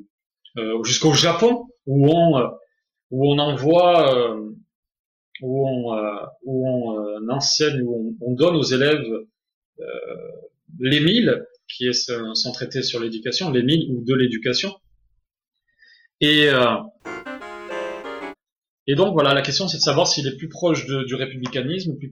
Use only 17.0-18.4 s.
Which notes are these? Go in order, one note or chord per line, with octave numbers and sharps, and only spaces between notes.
F#2 A2 E3 F4 F#4 A#4
C4 D4
G#3 F4 G#4
F3 G3 G#3 E4 C5 D5
C#4 F4 G4 G#4 A#4 D5
F#3 C#4 D4 E4 G4 G#4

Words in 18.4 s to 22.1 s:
et donc voilà, la question c'est de savoir s'il est plus proche du républicanisme, plus